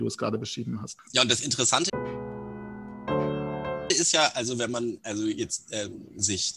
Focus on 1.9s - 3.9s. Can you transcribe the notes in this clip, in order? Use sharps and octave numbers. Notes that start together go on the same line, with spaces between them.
C#2 B2 G#3 B4
D2 D3 F#3 A3 C5
C5